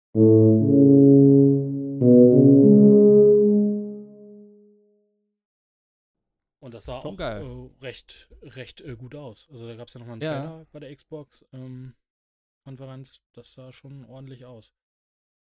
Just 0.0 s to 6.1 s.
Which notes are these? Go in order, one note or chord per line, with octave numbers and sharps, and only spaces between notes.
A2
C#3
B2
C#3
G#3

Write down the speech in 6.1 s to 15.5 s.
Und das sah Schon auch. Äh, recht, recht äh, gut aus. Also da gab es ja nochmal einen Ja. Trailer bei der Xbox ähm, Konferenz. Das sah schon ordentlich aus.